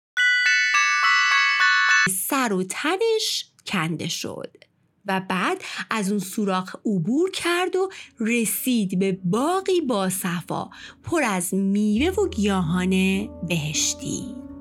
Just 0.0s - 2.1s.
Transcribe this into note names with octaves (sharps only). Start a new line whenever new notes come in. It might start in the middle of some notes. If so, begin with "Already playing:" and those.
F#6 B6 F#7
F#6 A6 C#7 E7
D6 G#6 C#7 E7
C#6 E6 B6 F#7
C#6 G#6 C#7
C#6 F#6 A6
C#6 F#6 A6 E7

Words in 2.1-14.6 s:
سر و تنش کنده شد. و بعد از اون سوراخ عبور کرد و رسید به باقی با صفا پر از میوه و گیاهان بهشتی.